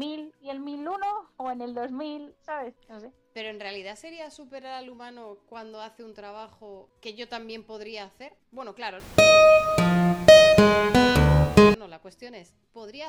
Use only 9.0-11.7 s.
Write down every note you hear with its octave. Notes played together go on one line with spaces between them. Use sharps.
D#5
F3
D#5
G#3
B3
D2
G#3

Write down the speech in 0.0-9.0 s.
1000 y el 1001 o en el 2000? ¿Sabes? No sé. Pero en realidad sería superar al humano cuando hace un trabajo que yo también podría hacer. Bueno, claro,